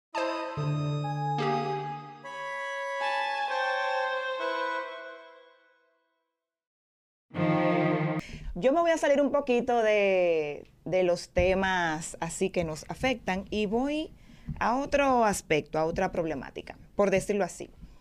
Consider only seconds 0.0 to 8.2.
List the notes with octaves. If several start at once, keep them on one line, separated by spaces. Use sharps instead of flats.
E4 C5 D#5 A5 D#6
D3 D#6
G#5
A#3 G4 G#4
C#5 B5
G#5 A5
C5 C#5 G5 A5
E4 B4 C#6
D#3 F3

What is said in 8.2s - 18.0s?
Yo me voy a salir un poquito de, de los temas así que nos afectan y voy a otro aspecto, a otra problemática, por decirlo así.